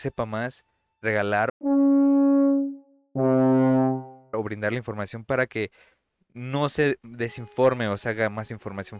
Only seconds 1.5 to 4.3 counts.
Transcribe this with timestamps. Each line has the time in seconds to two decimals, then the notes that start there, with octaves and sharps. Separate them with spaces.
1.64 C#4
3.17 C3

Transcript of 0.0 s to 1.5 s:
sepa más regalar